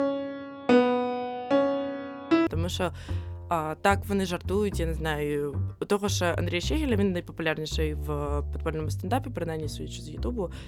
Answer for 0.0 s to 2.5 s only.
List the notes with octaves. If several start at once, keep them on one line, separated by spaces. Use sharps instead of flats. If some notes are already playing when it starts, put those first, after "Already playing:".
Already playing: C#4
B3
C#4
E4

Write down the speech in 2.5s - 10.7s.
Тому що а, так вони жартують, я не знаю. У того що Андрій Щегеля він найпопулярніший в підпольному стендапі, принаймні судячи з Ютубу,